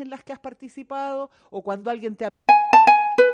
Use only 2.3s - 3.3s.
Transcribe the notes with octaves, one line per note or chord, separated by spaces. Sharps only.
G#5
A5
G#5
B4